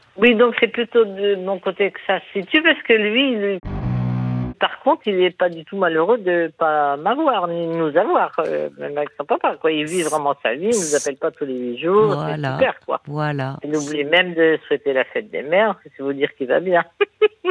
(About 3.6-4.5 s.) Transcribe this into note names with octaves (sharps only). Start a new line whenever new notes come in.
G1
B1